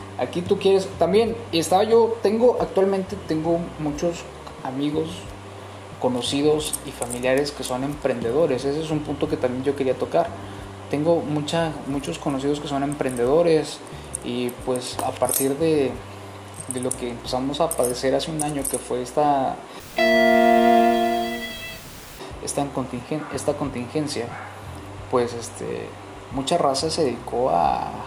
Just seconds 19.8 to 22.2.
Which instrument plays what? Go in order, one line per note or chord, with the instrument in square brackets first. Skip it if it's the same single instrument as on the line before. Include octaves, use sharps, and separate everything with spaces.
[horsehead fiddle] A#3 [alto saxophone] F4 [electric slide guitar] E5